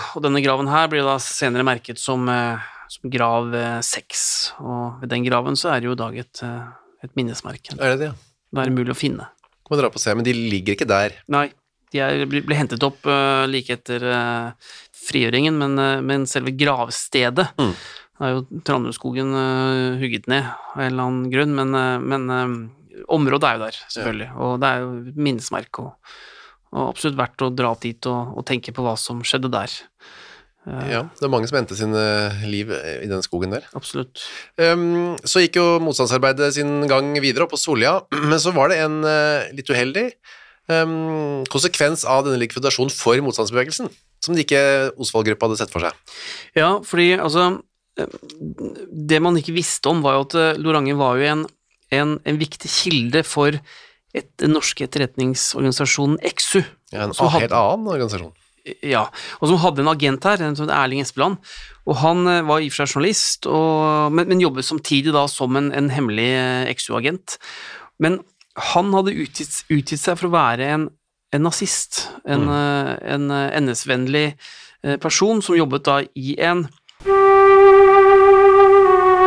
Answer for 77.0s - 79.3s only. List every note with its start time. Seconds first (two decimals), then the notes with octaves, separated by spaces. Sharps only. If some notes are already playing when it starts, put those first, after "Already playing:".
77.06 G4
78.85 F#4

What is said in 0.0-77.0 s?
Og denne graven her blir da senere merket som, eh, som grav seks, 6, og ved den graven så er det jo i dag et, eh, et minnesmerke. Er det det? Det er mulig å finne. Må dra på og se, men de ligger ikke der. Nei, de ble, hentet opp eh, like etter eh, frigjøringen, men, eh, men selve gravstedet Mm. er jo Trandumskogen uh, hugget ned av en eller annen grunn, men, eh, men eh, området er jo der, selvfølgelig, og det er jo minnesmerke, og, og absolutt verdt å dra dit og, og tenke på hva som skjedde der. Ja, det er mange som endte sine liv i den skogen der. Absolutt. Um, så gikk jo motstandsarbeidet sin gang videre opp på Solja, men så var det en uh, litt uheldig um, konsekvens av denne likvidasjonen for motstandsbevegelsen, som de ikke Osvald-gruppa hadde sett for seg. Ja, fordi altså eh, Det man ikke visste om, var jo at Loranger Lorange var jo en, en, en viktig kilde for et, den norske etterretningsorganisasjonen EXU. Ja, en hadde- helt annen organisasjon. Ja, og som hadde en agent her, en Erling Espeland. Og han eh, var i og for seg journalist, og, men, men jobbet samtidig da som en, en hemmelig eh, EXU-agent. Men han hadde utgitt, utgitt seg for å være en, en nazist, en, eh, en eh, NS-vennlig eh, person som jobbet da i en,